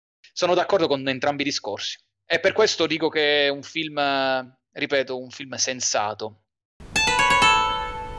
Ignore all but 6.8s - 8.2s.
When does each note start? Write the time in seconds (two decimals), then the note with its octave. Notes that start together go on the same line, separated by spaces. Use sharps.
6.96 A5
7.07 B4
7.19 C#5
7.30 C#5
7.42 A4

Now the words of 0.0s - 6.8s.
sono d'accordo con entrambi i discorsi. E per questo dico che è un film ripeto, un film sensato.